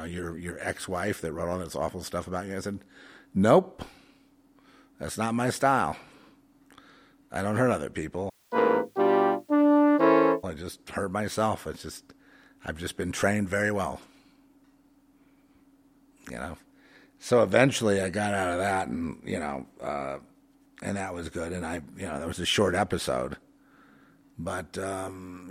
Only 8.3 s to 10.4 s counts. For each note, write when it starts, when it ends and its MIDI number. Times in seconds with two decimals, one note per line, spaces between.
8.53 8.80 33
8.53 8.80 44
8.53 8.80 58
8.53 8.80 70
8.53 8.80 71
8.97 9.34 47
8.97 9.34 55
8.97 9.34 62
8.97 9.34 65
8.97 9.34 67
9.50 9.97 62
9.99 10.33 52
9.99 10.33 61
9.99 10.33 64
9.99 10.33 69
9.99 10.33 70
9.99 10.33 72